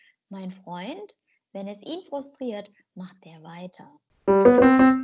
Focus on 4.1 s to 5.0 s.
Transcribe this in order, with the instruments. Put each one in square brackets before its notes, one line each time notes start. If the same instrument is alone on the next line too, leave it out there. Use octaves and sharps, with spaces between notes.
[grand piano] G3
B3
B3
C4
C4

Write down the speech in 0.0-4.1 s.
Mein Freund, wenn es ihn frustriert, macht der weiter.